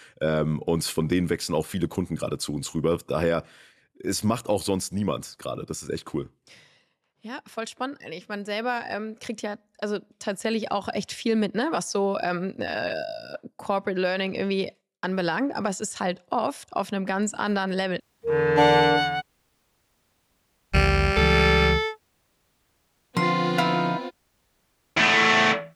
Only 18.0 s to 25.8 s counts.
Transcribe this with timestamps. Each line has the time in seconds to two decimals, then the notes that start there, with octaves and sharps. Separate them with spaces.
18.25 E2 D3 A#4
18.57 D4 F#5
20.74 A#1 D#2 D3 G3
21.17 C#2 E3 A4
23.17 D3 F3 B3 C4 F4 C6
23.58 D#4 E4 F5
24.97 E2 A3